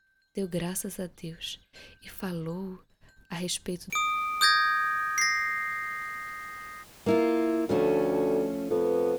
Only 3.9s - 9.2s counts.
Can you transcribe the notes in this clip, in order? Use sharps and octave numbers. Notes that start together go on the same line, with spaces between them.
D#6 D7
D#6 G6 G#6 A#6
A#6 C7
A#3 E4 F4
D2 F3 A3 C#4
F2 B3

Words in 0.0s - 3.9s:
deu graças a Deus e falou a respeito